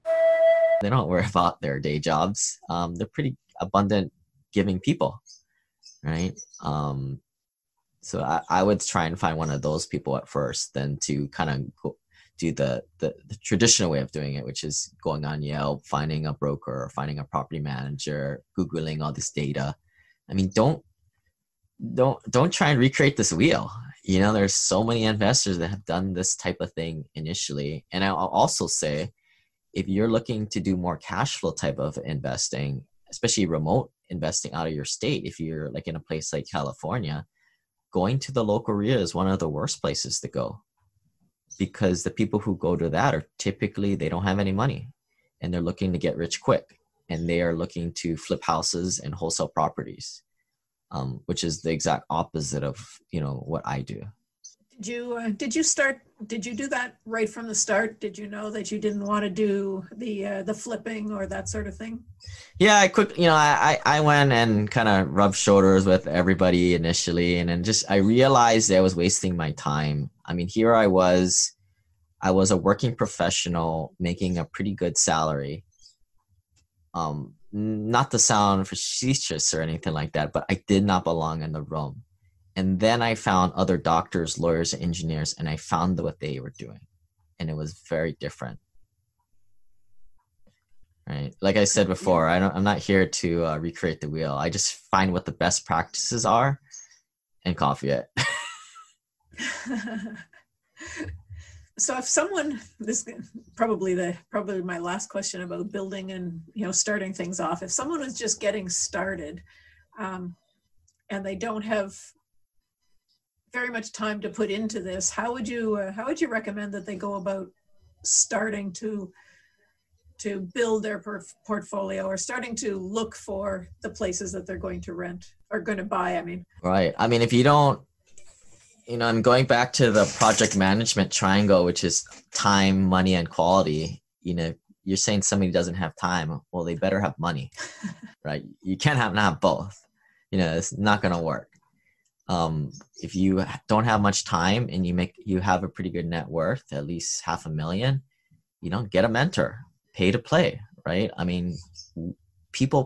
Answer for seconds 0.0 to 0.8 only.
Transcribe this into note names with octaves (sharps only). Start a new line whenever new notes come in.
E5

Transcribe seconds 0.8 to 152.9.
They don't worry about their day jobs. Um, they're pretty abundant giving people right? Um, so I, I would try and find one of those people at first then to kind of do the, the, the traditional way of doing it which is going on yelp finding a broker finding a property manager googling all this data. I mean don't don't don't try and recreate this wheel. You know there's so many investors that have done this type of thing initially. And i'll also say if you're looking to do more cash flow type of investing especially remote investing out of your state if you're like in a place like california going to the local REIA is one of the worst places to go because the people who go to that are typically they don't have any money and they're looking to get rich quick and they are looking to flip houses and wholesale properties um, which is the exact opposite of you know what i do did you uh, did you start did you do that right from the start? Did you know that you didn't want to do the uh, the flipping or that sort of thing? Yeah, I quick you know I I went and kind of rubbed shoulders with everybody initially, and then just I realized I was wasting my time. I mean, here I was, I was a working professional making a pretty good salary. Um, not to sound facetious or anything like that, but I did not belong in the room and then i found other doctors lawyers engineers and i found what they were doing. And it was very different. Right? Like i said before I don't, i'm not here to uh, recreate the wheel. I just find what the best practices are and copy it. So if someone this probably the probably my last question about building and you know starting things off. If someone was just getting started um, and they don't have very much time to put into this. How would you uh, how would you recommend that they go about starting to to build their portfolio or starting to look for the places that they're going to rent or going to buy? I mean, right. I mean, if you don't, you know, I'm going back to the project management triangle, which is time, money, and quality. You know, you're saying somebody doesn't have time. Well, they better have money, right? You can't have not have both. You know, it's not going to work um, if you don't have much time and you make you have a pretty good net worth at least half a million you know get a mentor pay to play right? I mean people